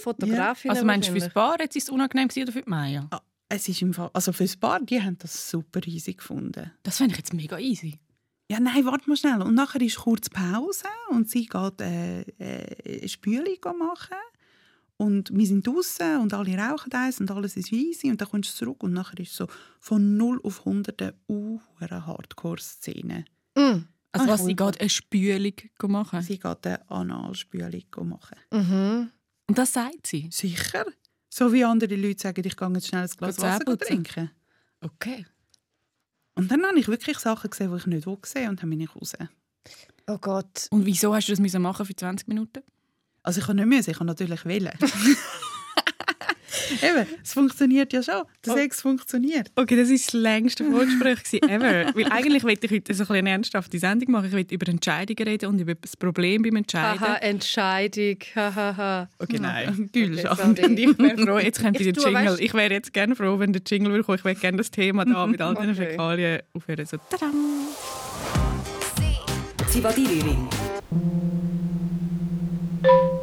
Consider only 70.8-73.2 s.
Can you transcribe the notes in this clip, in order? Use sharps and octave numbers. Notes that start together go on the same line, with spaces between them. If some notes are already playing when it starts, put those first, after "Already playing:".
E3 F3
C5 B5